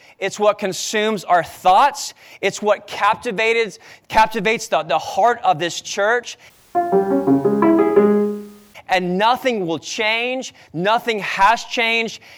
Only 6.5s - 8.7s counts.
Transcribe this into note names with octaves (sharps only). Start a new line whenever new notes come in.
F4
G3
C#4
C#3
G#3
E4
G#4
G#3